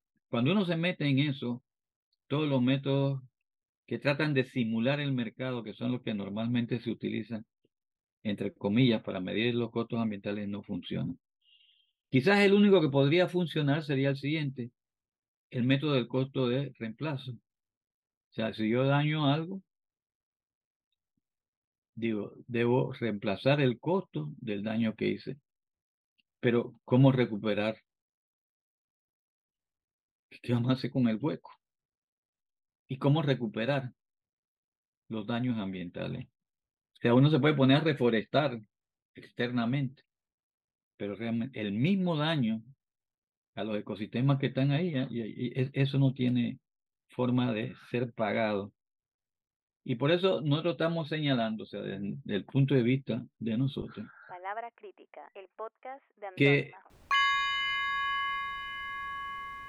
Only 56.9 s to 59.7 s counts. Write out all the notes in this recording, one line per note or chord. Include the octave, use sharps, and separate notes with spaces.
C#6 G#6 C7 F#7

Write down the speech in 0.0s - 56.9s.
cuando uno se mete en eso, todos los métodos que tratan de simular el mercado, que son los que normalmente se utilizan, entre comillas, para medir los costos ambientales, no funcionan. Quizás el único que podría funcionar sería el siguiente, el método del costo de reemplazo sea, si yo daño algo, digo, debo reemplazar el costo del daño que hice. Pero, ¿cómo recuperar? ¿Qué vamos a hacer con el hueco? ¿Y cómo recuperar los daños ambientales? O sea, uno se puede poner a reforestar externamente, pero realmente el mismo daño a los ecosistemas que están ahí, y eso no tiene forma de ser pagado. Y por eso nosotros estamos señalando, o sea, desde, el punto de vista de nosotros, Palabra crítica, el podcast de que